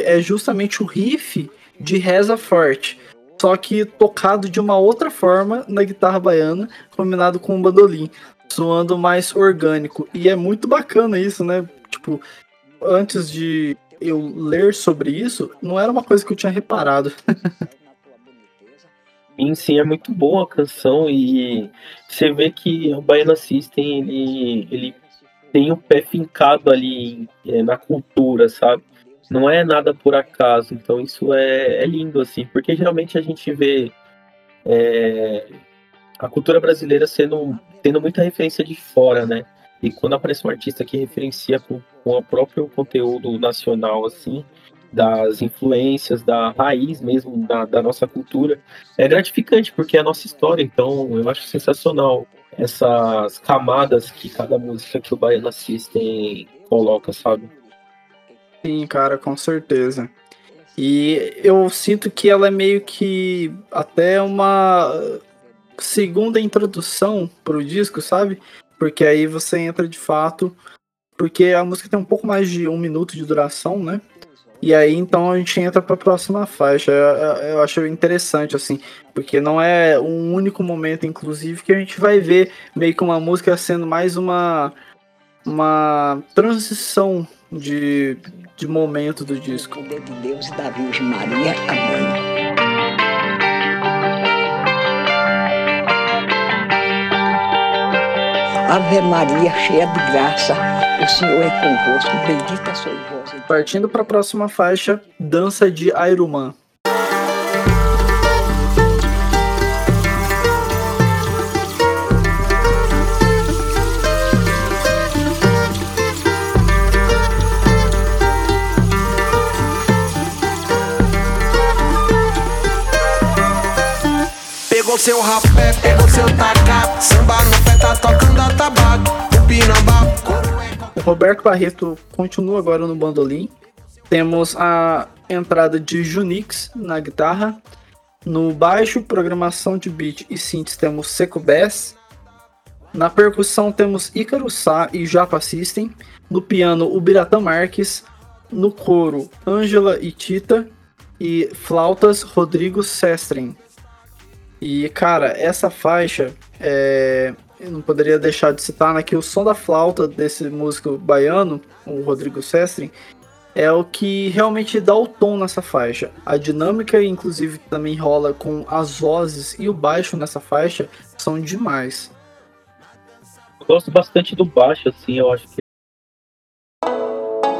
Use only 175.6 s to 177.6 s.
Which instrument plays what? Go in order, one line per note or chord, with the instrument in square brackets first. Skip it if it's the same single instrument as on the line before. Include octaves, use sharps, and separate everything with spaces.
[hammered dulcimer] A2 C#3 A3 [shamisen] B3 E4
[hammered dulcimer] F3 G3 [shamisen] C#4